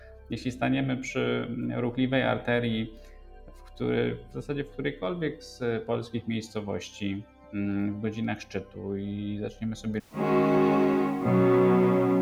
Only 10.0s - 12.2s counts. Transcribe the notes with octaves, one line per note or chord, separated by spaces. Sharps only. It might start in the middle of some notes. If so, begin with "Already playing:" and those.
D#3 G#3 C#4 F#4
B2 F#3 C#4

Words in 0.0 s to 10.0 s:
jeśli staniemy przy ruchliwej arterii, w, który, w zasadzie w którejkolwiek z polskich miejscowości mm, w godzinach szczytu i zaczniemy sobie